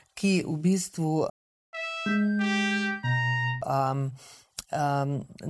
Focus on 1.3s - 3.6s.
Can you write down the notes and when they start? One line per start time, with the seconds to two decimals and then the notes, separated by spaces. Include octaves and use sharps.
1.74 E5
2.06 G#3 G6
2.40 G4
3.04 B2 A#5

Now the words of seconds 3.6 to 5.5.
Um, Um,